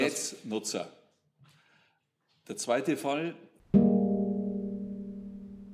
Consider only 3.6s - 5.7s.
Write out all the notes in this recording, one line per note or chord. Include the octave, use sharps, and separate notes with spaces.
G3 G#3 A#3